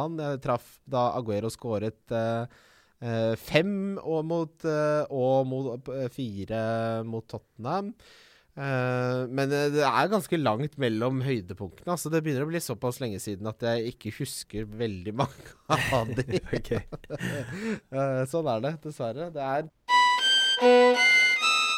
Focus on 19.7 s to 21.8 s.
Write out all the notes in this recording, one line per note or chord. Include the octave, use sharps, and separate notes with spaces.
B5
G6
B3 B4
F#6 C7
D#6 E6